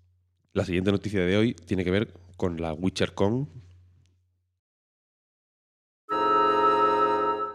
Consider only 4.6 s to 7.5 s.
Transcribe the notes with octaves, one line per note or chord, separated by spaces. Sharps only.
F2 A2 D#4 G#4 A#5 E6